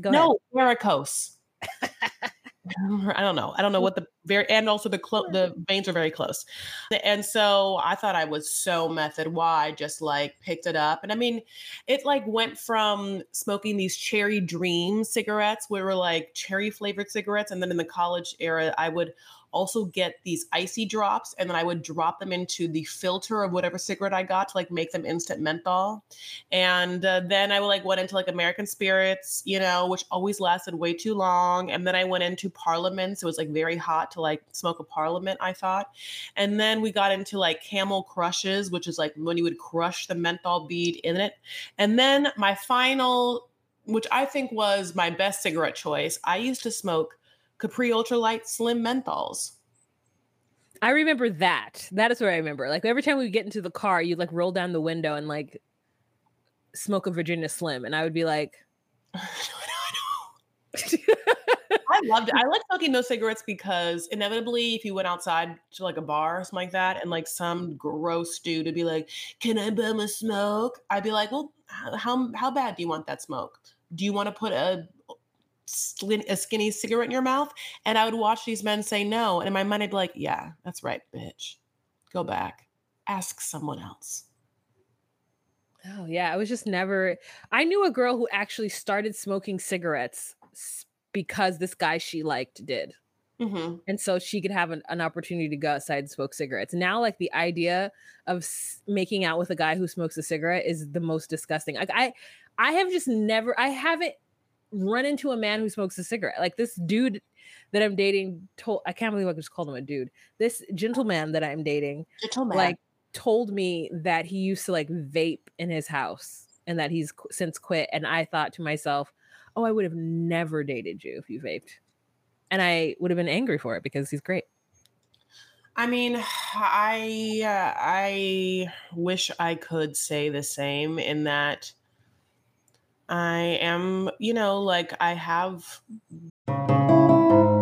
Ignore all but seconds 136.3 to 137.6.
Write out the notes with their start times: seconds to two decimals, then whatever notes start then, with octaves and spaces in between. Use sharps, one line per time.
136.48 C#3
136.69 C#3
136.89 E4
137.09 E4
137.30 G#2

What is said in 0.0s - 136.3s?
Go ahead. no, varicose. I don't know. I don't know what the very and also the clo- the veins are very close. And so I thought I was so method. Why just like picked it up. And I mean, it like went from smoking these cherry dream cigarettes where were like cherry flavored cigarettes. And then in the college era, I would also get these icy drops and then I would drop them into the filter of whatever cigarette I got to like make them instant menthol. And uh, then I would like went into like American spirits, you know, which always lasted way too long. And then I went into Parliament. So It was like very hot to like smoke a parliament, I thought. And then we got into like camel crushes, which is like when you would crush the menthol bead in it. And then my final, which I think was my best cigarette choice, I used to smoke Capri Ultralight Slim Menthols. I remember that. That is what I remember. Like every time we would get into the car, you'd like roll down the window and like smoke a Virginia Slim, and I would be like, I loved it. I like smoking those cigarettes because inevitably, if you went outside to like a bar or something like that, and like some gross dude would be like, "Can I bum a smoke?" I'd be like, "Well, how how bad do you want that smoke? Do you want to put a skin, a skinny cigarette in your mouth?" And I would watch these men say no, and in my mind, I'd be like, "Yeah, that's right, bitch. Go back, ask someone else." oh yeah, I was just never. I knew a girl who actually started smoking cigarettes because this guy she liked did. hmm and so she could have an, an opportunity to go outside and smoke cigarettes. Now, like the idea of s- making out with a guy who smokes a cigarette is the most disgusting. Like I, I have just never, I haven't run into a man who smokes a cigarette. Like this dude that I'm dating told, I can't believe I just called him a dude. This gentleman that I'm dating, Gentleman. like, told me that he used to like vape in his house and that he's qu- since quit. And I thought to myself, oh, I would have never dated you if you vaped. And I would have been angry for it because he's great. I mean, I uh, I wish I could say the same in that I am, you know, like I have